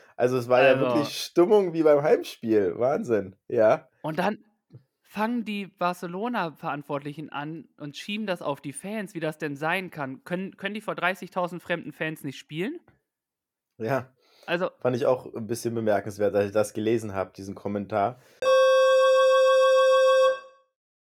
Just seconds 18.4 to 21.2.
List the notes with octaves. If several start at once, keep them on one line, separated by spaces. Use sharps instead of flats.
C5 C#6